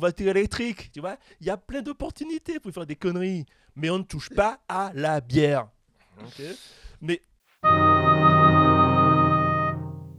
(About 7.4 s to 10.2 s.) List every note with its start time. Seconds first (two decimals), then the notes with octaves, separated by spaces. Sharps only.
7.64 F#2 C3 D#3 D#5 D#6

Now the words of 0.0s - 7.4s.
voiture électrique, tu vois. Il y a plein d'opportunités pour faire des conneries. Mais on ne touche pas à la bière. Ok Mais